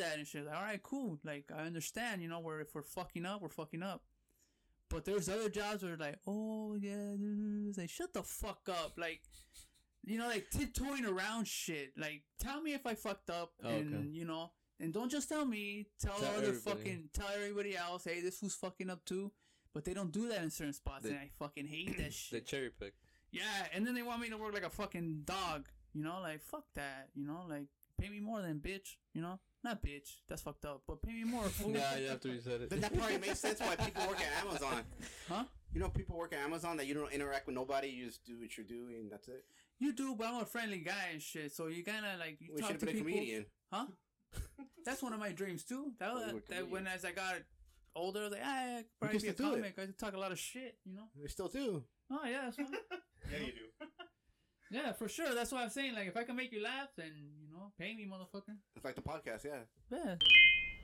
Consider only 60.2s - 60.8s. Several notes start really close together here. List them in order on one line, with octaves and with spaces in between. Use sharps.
G7 F#7 D#7 C7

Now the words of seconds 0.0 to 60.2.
at and shit. Like, all right, cool. Like, I understand, you know, where if we're fucking up, we're fucking up. But there's other jobs where like, oh yeah, it's like shut the fuck up, like, you know, like tiptoeing around shit. Like, tell me if I fucked up, Oh, and okay. you know, and don't just tell me, tell, Tell other everybody. fucking, tell everybody else, hey, this fool's fucking up too. But they don't do that in certain spots, They- and I fucking hate that shit. They cherry pick. Yeah, and then they want me to work like a fucking dog. You know, like fuck that. You know, like pay me more than bitch. You know, not bitch. That's fucked up. But pay me more. Fool. Yeah, you have to reset it. Then that probably makes sense why people work at Amazon. Huh? You know, people work at Amazon that you don't interact with nobody. You just do what you're doing. and That's it. You do, but I'm a friendly guy and shit. So you kind of like you We talk should have to been a people. comedian. Huh? That's one of my dreams too. That, Oh, you were that when as I got older, I was like, ah, I could probably be a still do it. comic. I could talk a lot of shit. You know? We still do. Oh yeah, that's fine. Yeah, you do. yeah, for sure. That's what I'm saying. Like if I can make you laugh, then you know, pay me, motherfucker. It's like the podcast, yeah. Yeah,